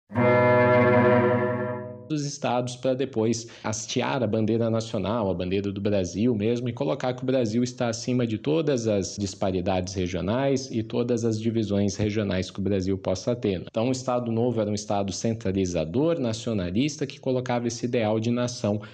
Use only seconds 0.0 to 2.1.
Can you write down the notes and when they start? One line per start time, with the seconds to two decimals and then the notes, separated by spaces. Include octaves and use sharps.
0.11 G#2 B2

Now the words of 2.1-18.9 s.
os estados para depois hastear a bandeira nacional, a bandeira do Brasil mesmo, e colocar que o Brasil está acima de todas as disparidades regionais e todas as divisões regionais que o Brasil possa ter. Então, o Estado Novo era um Estado centralizador, nacionalista, que colocava esse ideal de nação